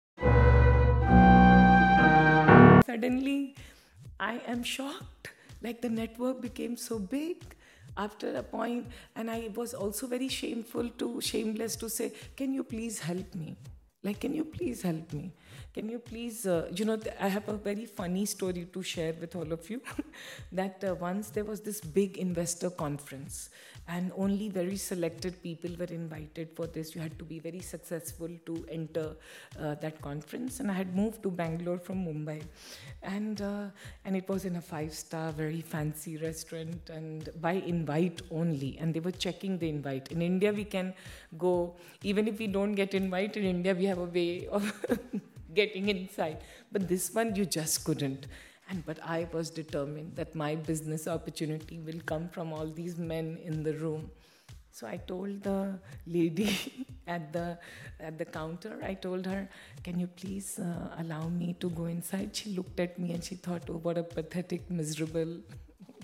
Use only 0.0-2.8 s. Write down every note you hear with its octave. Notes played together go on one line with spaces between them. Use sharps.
C#2 A#2 B4
B1 G5
D#3
D1 B3